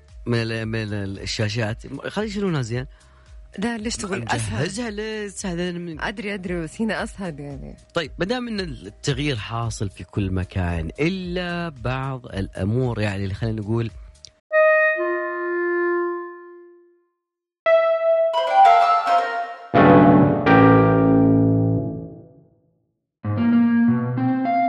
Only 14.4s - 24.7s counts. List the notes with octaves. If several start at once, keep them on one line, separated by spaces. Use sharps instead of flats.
D#5
F4
E5
C5 B5
D4 G5
A#4 E5 F5 A5
F5 A5 D6 E6
C#4 D#4 F4 C5
A#4
B1 G2 C#3 A3 B4
A1 G4 A#4 G5
G#2
A#3
A#3
B2
C4
F5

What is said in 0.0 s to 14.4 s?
من الشاشات. خلي يشيلونها زين. لا ليش تقول أسهل؟ اسهل من... أدري أدري بس هنا أسهل يعني. طيب ما دام إن التغيير حاصل في كل مكان إلا بعض الأمور يعني اللي خلينا نقول